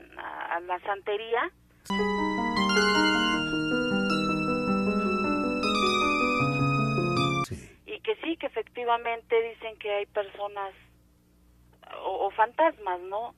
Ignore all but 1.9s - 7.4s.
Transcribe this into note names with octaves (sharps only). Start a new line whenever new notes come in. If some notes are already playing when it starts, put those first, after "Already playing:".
Already playing: G3 B5
G#4
D#4
A#3
G3 C6
F6
G#4 F#6
F6
D#4 F6
A#3
D#3
D#3
B3
G3
D#3 E6
D#3
B3
G3
G#3
F#4
D4
B3
G#3 D#6
D6
F#4 D#6
D4
B3
C#3
C#3
A3
F3
C#3 D6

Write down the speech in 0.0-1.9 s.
a, la santería